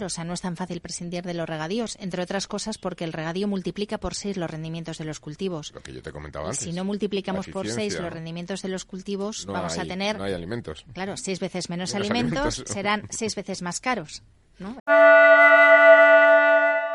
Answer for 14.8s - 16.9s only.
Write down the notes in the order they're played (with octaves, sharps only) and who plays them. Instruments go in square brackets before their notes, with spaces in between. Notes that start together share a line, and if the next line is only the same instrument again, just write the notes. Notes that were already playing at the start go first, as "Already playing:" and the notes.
[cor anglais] D4 [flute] E5